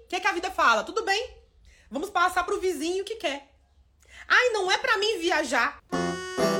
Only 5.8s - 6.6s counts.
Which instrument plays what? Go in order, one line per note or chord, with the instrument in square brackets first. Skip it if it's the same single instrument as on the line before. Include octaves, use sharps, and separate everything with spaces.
[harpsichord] F2 [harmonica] F#4
[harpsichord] C3 E3 G3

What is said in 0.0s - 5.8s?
O que, é que a vida fala? Tudo bem, Vamos passar pro vizinho que quer. Ai, não é para mim viajar.